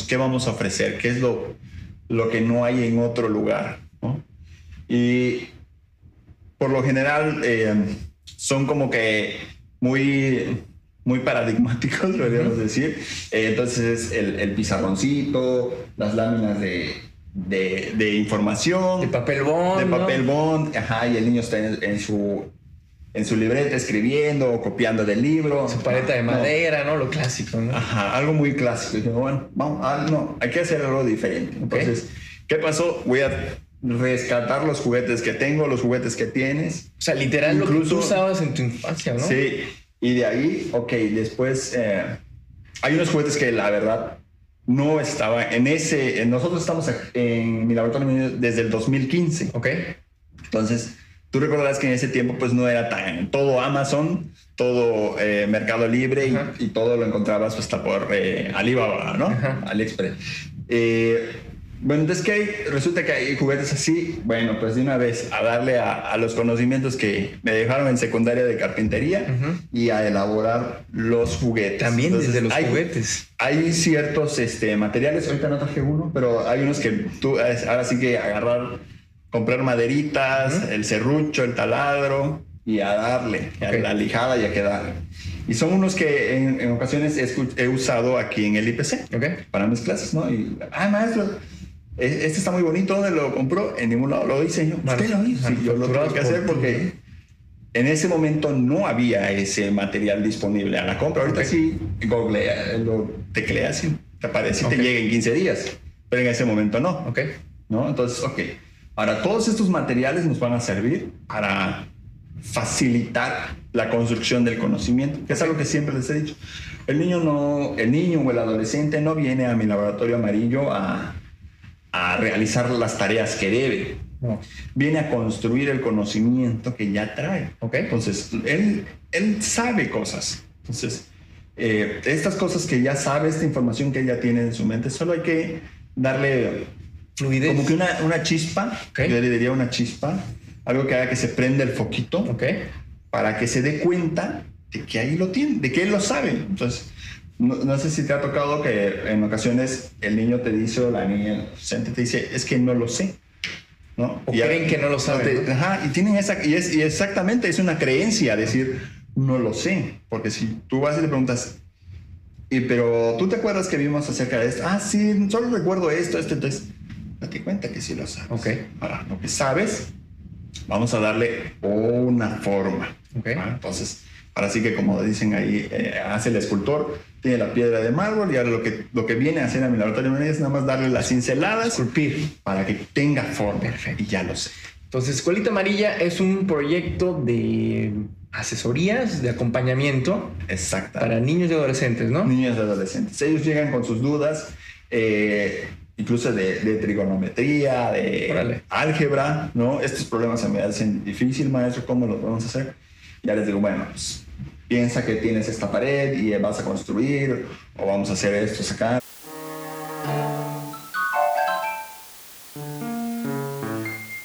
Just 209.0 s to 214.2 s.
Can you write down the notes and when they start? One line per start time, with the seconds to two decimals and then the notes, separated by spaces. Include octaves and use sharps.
209.24 D#3 C#4
210.04 D3 A3
210.73 E6
210.94 C#6 D#6 F#6
211.12 D5 F5 F#5 A5 C6
211.35 E5 F#5 A5 G6 G#6
211.47 C6 E6 G6
211.63 A5 D7
212.56 D3
212.81 A#3
213.24 C#3
213.62 A2
213.85 C7